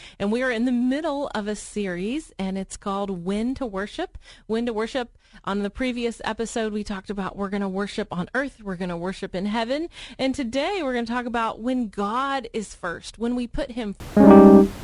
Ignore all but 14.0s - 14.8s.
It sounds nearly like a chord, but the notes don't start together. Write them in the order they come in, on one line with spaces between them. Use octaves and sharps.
G#3 C#4 G3 D#4 G4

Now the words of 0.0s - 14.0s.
And we are in the middle of a series, and it's called When to Worship. When to Worship. On the previous episode, we talked about we're going to worship on earth, we're going to worship in heaven. And today, we're going to talk about when God is first, when we put him